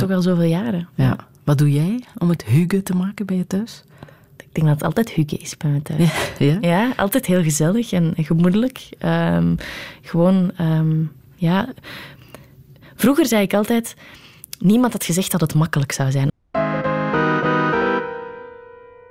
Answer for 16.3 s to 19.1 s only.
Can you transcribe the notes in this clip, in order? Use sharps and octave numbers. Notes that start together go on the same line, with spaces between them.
D#3 G#3 C4 E5
C5
D#3 G#3 C4 C5
D#3 G3 B3 D#4 F#4 A#4
D#3 G3 B3 D#4 F#4 B4
G3 B3 E4 G4 A#4
B4